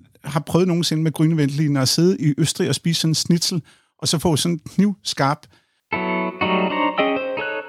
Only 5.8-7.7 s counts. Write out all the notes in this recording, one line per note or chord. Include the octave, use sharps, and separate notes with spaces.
F#3 B3 E4 A4
F#3 G3 A3 D#4 F#4
D4 D#4 C5 C#5 A#5
C#4 G#4 D#5 G5 E6
C5
D#4 A4 C#5 F#6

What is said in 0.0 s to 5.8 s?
har prøvet nogensinde med grønne at sidde i Østrig og spise sådan en snitzel, og så få sådan en knivskarp